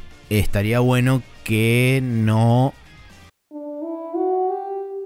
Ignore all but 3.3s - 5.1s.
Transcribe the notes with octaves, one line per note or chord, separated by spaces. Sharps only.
D4
E4
F#4
G4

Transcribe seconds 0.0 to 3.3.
estaría bueno que no